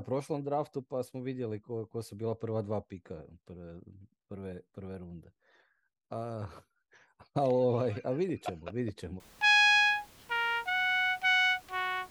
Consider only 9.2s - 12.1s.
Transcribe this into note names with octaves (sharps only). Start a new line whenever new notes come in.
G#5
A#4
F#5
F#5
F#4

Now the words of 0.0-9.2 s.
prošlom draftu pa smo vidjeli ko, ko su bila prva dva pika prve, prve, prve runde. A, a, ovaj, a vidit ćemo, vidit ćemo